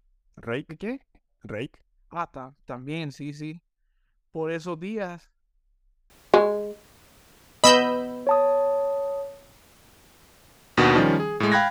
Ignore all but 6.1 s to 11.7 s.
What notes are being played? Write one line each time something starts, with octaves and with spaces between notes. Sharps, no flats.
G#3
B3 D#5 B5 E6 G6
C#5 A5 D#6
D#2 B2 D#3 D4 F#4
D#3 F3 G3 C#4
G#4
A2 G#3
F5 G5 B5 F#6 G#6 A#6